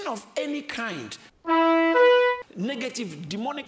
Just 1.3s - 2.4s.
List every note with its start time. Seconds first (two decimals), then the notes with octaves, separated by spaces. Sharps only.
1.47 E4
1.94 B4